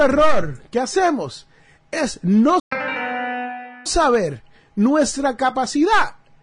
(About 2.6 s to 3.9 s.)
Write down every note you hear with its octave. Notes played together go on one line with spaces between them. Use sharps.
C4
D4
A#4
B3